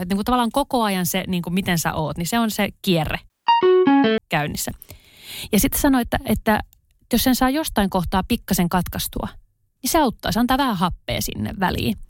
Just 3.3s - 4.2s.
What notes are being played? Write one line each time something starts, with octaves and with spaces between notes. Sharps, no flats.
A#5
F#4
C#4
A3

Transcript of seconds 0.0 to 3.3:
Että niinku tavallaan koko ajan se, niinku miten sä oot, niin se on se kierre